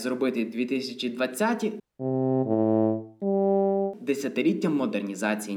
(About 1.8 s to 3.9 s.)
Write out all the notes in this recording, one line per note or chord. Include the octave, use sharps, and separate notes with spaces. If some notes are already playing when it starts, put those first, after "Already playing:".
C3
A2
G3